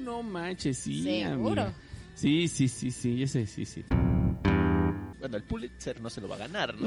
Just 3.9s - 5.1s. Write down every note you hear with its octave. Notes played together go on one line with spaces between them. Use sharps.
D1 B1 F2
E2 G2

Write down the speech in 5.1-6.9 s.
Bueno, el Pulitzer no se lo va a ganar, ¿no?